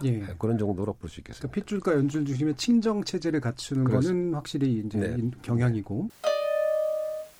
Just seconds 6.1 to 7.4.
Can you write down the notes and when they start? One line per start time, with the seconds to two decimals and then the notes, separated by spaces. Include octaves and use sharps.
6.24 D5 D#5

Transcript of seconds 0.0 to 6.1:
예. 그런 정도로 볼 수 있겠습니다. 그러니까 핏줄과 연줄 중심의 친정 체제를 갖추는. 거는 확실히 이제 네. 경향이고.